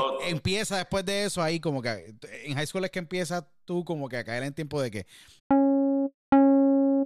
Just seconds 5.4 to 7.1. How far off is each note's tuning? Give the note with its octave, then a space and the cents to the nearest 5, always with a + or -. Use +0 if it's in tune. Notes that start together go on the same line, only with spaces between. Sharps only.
C#4 -15
C#4 -20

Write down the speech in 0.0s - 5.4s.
empieza después de eso ahí como que... En high school es que empieza tú como que a caer en tiempo de que...